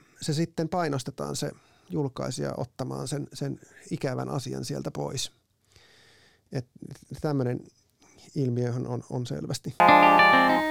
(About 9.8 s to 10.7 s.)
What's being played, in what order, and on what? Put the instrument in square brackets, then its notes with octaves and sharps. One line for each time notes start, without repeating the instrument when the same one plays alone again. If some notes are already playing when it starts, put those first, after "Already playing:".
Already playing: [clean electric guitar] F3 G#3
[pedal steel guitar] D4
G4
D5
C4
D#4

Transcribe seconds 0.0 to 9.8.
se sitten painostetaan se julkaisija ottamaan sen, sen ikävän asian sieltä pois. Et tämmöinen ilmiö on, on selvästi